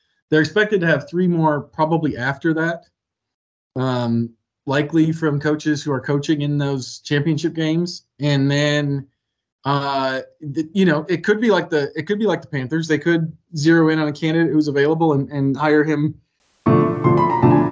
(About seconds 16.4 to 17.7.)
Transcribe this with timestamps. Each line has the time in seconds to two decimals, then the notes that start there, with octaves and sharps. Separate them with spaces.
16.66 D3 F3 A3 D4 C#6
17.04 D3 F3 A3 D4 C6
17.17 B5
17.30 A#5
17.42 D3 F3 A3 D4 A5
17.51 G#5